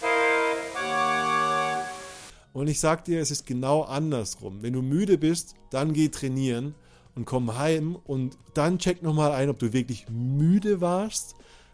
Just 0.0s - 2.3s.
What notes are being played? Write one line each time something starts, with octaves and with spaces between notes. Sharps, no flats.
E4 A#4 C5 D#5 F5
D#2 C#5 F#5 D6